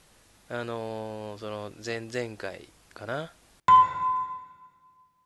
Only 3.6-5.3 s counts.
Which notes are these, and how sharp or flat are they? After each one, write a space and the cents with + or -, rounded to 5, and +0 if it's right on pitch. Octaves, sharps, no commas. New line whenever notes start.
C6 -45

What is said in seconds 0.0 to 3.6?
あのー、その前々回かな